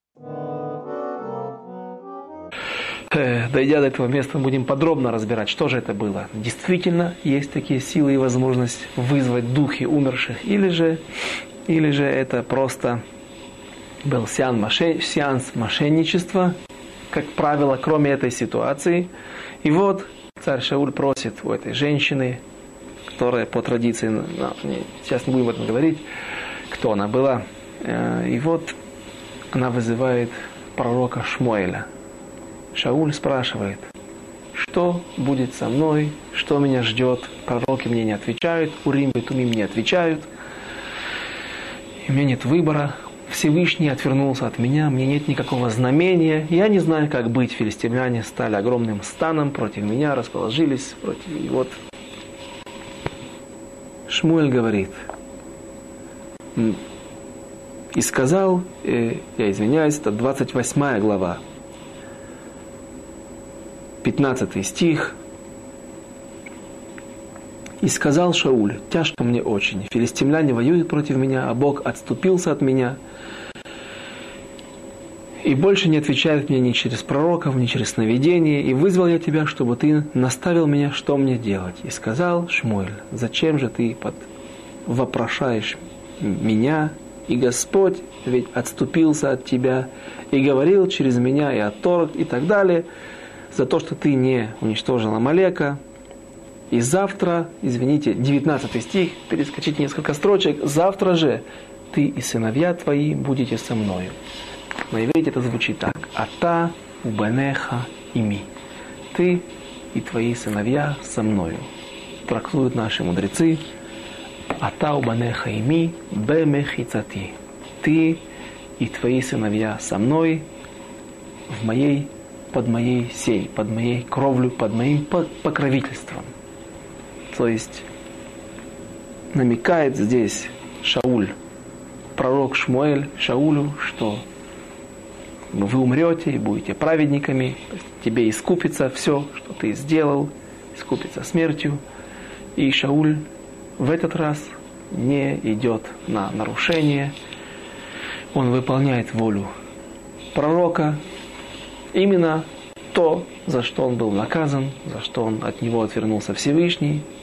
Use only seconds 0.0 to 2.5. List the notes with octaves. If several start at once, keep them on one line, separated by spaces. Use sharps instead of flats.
A2 D3 D#3 B3
B3 C#4 D4 F#4 A4
C3 G3 A#3 A4
F#3 B3
C#4 G4
F2 D#4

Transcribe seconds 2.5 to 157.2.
дойдя до этого места, будем подробно разбирать, что же это было. Действительно, есть такие силы и возможность вызвать духи умерших, или же, или же это просто был сеанс, мошен, сеанс мошенничества, как правило, кроме этой ситуации. И вот царь Шауль просит у этой женщины, которая по традиции, ну, сейчас не будем об этом говорить, кто она была. Э, и вот она вызывает пророка Шмуэля. Шауль спрашивает, что будет со мной, что меня ждет. Пророки мне не отвечают, Урим и Тумим не отвечают. И у меня нет выбора. Всевышний отвернулся от меня, мне нет никакого знамения. Я не знаю, как быть. Филистимляне стали огромным станом против меня, расположились против... И вот Шмуэль говорит, и сказал, э, я извиняюсь, это 28 глава, 15 стих. «И сказал Шауль, тяжко мне очень, филистимляне воюют против меня, а Бог отступился от меня, и больше не отвечает мне ни через пророков, ни через сновидение, и вызвал я тебя, чтобы ты наставил меня, что мне делать. И сказал Шмуэль, зачем же ты под... вопрошаешь меня, и Господь ведь отступился от тебя, и говорил через меня, и отторг, и так далее за то, что ты не уничтожил Амалека. И завтра, извините, 19 стих, перескочите несколько строчек, завтра же ты и сыновья твои будете со мною. На иврите это звучит так. Ата убанеха ими. Ты и твои сыновья со мною. Трактуют наши мудрецы. Ата убанеха ими бемехицати. Ты и твои сыновья со мной в моей под моей сей, под моей кровлю, под моим покровительством. То есть намекает здесь Шауль, пророк Шмуэль Шаулю, что вы умрете и будете праведниками, тебе искупится все, что ты сделал, искупится смертью. И Шауль в этот раз не идет на нарушение, он выполняет волю пророка, именно то, за что он был наказан, за что он от него отвернулся Всевышний.